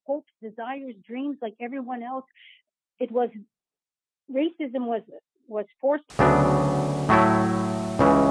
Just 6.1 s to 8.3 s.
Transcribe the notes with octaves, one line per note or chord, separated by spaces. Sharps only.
D2 C#3 F#3 B3 D4
A2 F#3 A3 E4
C#2 C#3 E3